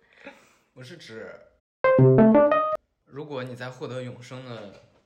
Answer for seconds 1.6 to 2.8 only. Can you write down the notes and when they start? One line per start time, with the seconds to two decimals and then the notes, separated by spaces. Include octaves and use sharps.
1.84 C5
1.99 C3
2.18 A3
2.35 D4
2.52 D#5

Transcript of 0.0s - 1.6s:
我是指，